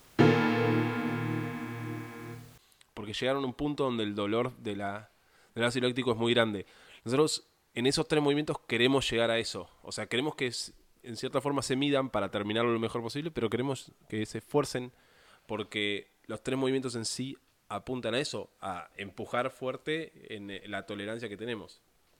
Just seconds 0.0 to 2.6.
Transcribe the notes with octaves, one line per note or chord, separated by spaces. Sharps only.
A#2 D#3 B3 F4 A4